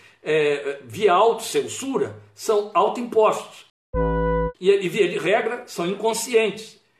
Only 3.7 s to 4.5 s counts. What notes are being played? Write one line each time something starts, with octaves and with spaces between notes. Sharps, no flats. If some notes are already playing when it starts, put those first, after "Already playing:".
A1 B4